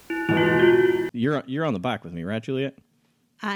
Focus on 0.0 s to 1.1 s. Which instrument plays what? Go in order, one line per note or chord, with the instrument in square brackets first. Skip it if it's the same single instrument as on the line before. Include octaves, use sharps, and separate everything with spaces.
[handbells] E4
[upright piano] E2 B2 G#3 B3 [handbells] E4
[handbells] F4
E4
F#4
F4